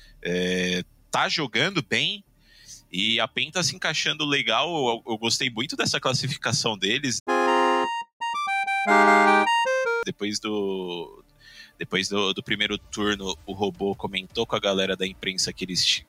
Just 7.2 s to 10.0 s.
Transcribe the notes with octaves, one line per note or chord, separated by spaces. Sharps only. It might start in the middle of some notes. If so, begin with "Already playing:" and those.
C4 F4 G#4 G#5
A#5
A#5
D6
G5
G5
G#3 D#4 G4 F5
F5
G5
A#5
C5
A#4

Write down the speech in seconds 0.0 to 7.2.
É, tá jogando bem. E a PEN tá se encaixando legal. Eu, eu, gostei muito dessa classificação deles.